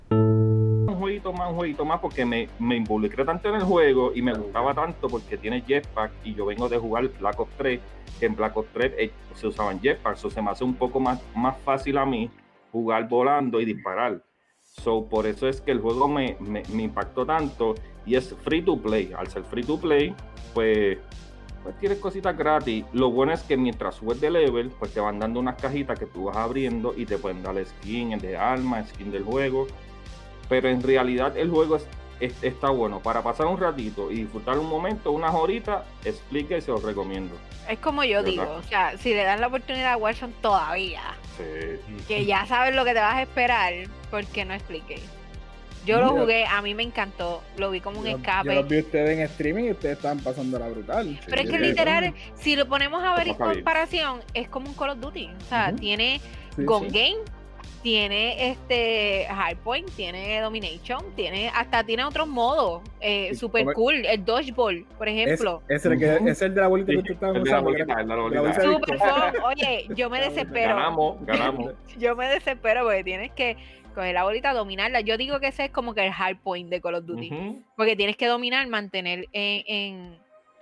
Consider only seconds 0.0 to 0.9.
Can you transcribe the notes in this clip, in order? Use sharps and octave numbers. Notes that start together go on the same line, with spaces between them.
A2 A4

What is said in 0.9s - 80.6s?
un jueguito más, un jueguito más, porque me, me involucré tanto en el juego y me gustaba tanto porque tiene jetpack y yo vengo de jugar Black Ops 3, que en Black Ops 3 eh, se usaban jetpack, eso se me hace un poco más, más fácil a mí jugar volando y disparar. So, por eso es que el juego me, me, impactó tanto y es free to play. Al ser free to play, pues, pues tienes cositas gratis. Lo bueno es que mientras subes de level, pues te van dando unas cajitas que tú vas abriendo y te pueden dar skin de arma, skin del juego. Pero en realidad el juego es está bueno para pasar un ratito y disfrutar un momento, unas horitas, explique y se los recomiendo. Es como yo digo, o sea, si le dan la oportunidad a Warzone todavía, que ya sabes lo que te vas a esperar, ¿por qué no explique? Yo lo jugué, a mí me encantó, lo vi como un escape. Yo lo vi ustedes en streaming y ustedes estaban pasando la brutal. Pero es que literal, si lo ponemos a ver en comparación, es como un Call of Duty. O sea, tiene Gun Game, tiene este Hardpoint, tiene Domination, tiene hasta tiene otros modos eh, super cool, el Dodgeball, por ejemplo. Es, el, que, es el de la bolita que tú usando. Super fun. Oye, yo me desespero. Ganamos, ganamos. yo me desespero porque tienes que coger la bolita, dominarla. Yo digo que ese es como que el Hardpoint de Call of Duty, porque tienes que dominar, mantener en,